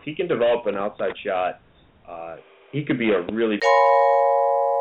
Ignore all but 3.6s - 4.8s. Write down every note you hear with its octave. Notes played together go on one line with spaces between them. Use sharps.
A#4 C#5 F5 G#5 B5 C6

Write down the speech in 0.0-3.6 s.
he can develop an outside shot, uh, he could be a really